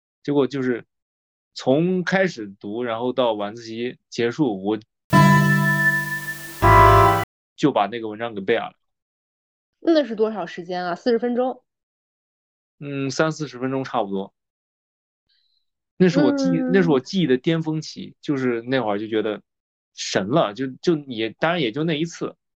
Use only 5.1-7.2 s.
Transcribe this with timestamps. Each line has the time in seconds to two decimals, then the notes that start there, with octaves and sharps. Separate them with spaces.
5.13 D3 G3 E4 A6
6.62 G#1 E2 E4 F4 G4 B5